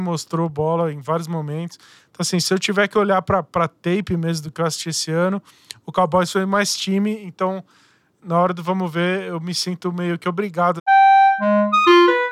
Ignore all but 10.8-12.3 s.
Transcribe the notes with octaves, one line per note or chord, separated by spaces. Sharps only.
G5
G#3
D#6
F4
B4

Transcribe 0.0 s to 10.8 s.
mostrou bola em vários momentos. Então, assim, se eu tiver que olhar para tape mesmo do que eu assisti esse ano, o Cowboys foi mais time. Então, na hora do vamos ver, eu me sinto meio que obrigado